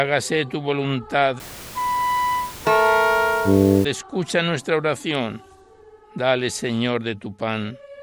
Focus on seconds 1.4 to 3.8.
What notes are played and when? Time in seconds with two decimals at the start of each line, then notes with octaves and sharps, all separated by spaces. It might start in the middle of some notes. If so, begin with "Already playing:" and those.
1.77 B5
2.67 A3 A#4
3.46 G2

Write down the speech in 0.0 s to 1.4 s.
hágase tu voluntad,